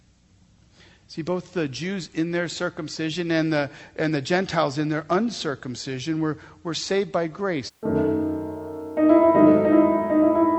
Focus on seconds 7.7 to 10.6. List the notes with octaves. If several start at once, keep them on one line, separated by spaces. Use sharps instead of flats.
F#2 D#3 A3
D#4
E4
E4
G#2 D#3 F#3 A3 D#4
D#4
E4
D#4
E4
E4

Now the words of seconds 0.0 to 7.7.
See, both the Jews in their circumcision and the, and the Gentiles in their uncircumcision were, were saved by grace.